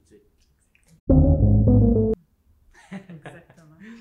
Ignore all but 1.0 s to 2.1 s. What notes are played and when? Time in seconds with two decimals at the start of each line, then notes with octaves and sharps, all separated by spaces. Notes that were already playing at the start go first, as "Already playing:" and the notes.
1.09 F1 D#2 D3 C4
1.23 C#4
1.38 A1 G#2
1.66 A1 G#2 B3
1.81 A#3
1.95 A3